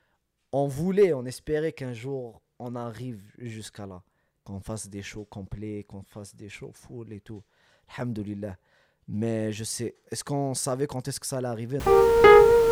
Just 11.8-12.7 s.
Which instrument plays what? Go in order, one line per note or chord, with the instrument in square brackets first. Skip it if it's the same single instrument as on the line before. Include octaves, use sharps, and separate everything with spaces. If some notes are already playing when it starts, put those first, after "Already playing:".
[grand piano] G4 [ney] A#4
[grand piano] G#4